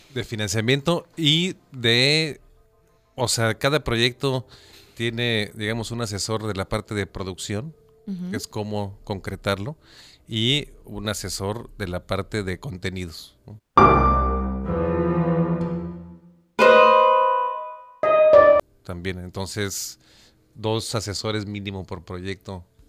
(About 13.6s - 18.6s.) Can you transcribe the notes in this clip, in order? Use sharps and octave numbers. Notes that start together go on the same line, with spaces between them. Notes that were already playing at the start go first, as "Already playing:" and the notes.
C2 D6
E2 E3 F3
B4 C5 D#5
D#5
D5